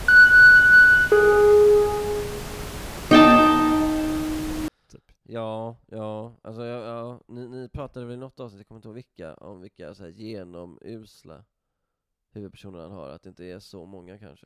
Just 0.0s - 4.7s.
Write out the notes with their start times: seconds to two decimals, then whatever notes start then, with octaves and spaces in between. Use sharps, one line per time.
0.08 F#6
1.12 G#4
3.11 D#4 G5 A5